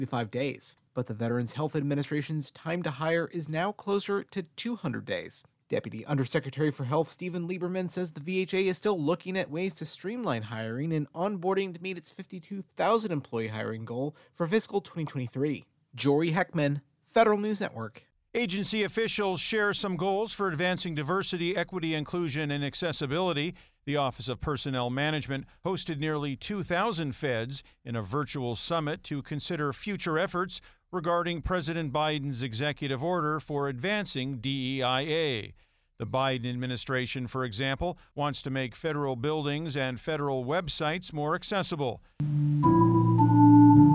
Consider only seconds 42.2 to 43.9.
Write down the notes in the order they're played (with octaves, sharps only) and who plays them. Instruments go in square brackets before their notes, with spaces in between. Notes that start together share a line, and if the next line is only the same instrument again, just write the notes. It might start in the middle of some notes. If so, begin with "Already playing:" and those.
Already playing: [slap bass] D3 G3 D4
[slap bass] A#2 F3 C4 [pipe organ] E4
[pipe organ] D4
[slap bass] D3 F3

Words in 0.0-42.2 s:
to five days. But the Veterans Health Administration's time to hire is now closer to 200 days. Deputy Undersecretary for Health Steven Lieberman says the VHA is still looking at ways to streamline hiring and onboarding to meet its 52,000 employee hiring goal for fiscal 2023. Jory Heckman, Federal News Network. Agency officials share some goals for advancing diversity, equity, inclusion, and accessibility. The Office of Personnel Management hosted nearly 2,000 feds in a virtual summit to consider future efforts regarding President Biden's executive order for advancing DEIA. The Biden administration, for example, wants to make federal buildings and federal websites more accessible.